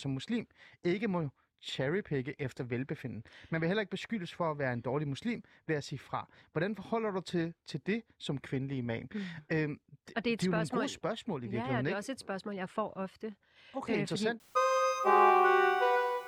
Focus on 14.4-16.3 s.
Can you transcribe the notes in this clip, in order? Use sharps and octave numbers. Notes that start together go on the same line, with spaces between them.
C5 D#6
G#3 F#4 G4
F#5
B4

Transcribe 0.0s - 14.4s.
som muslim ikke må cherrypicke efter velbefinden. Man vil heller ikke beskyldes for at være en dårlig muslim ved at sige fra. Hvordan forholder du til, til det som kvindelig imam? Mm. Øhm, det, Og det er et det er jo spørgsmål... gode spørgsmål i Ja, virkeligheden, ja, det er også et spørgsmål, jeg får ofte. Okay, Øh, interessant.